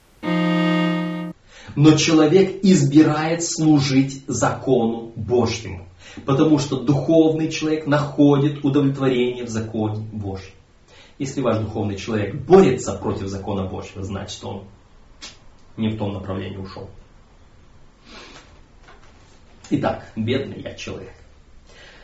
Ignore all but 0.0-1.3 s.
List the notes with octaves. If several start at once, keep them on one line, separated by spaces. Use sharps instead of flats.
F3 D#4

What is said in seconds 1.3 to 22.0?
Но человек избирает служить закону Божьему, потому что духовный человек находит удовлетворение в законе Божьем. Если ваш духовный человек борется против закона Божьего, значит он не в том направлении ушел. Итак, бедный я человек.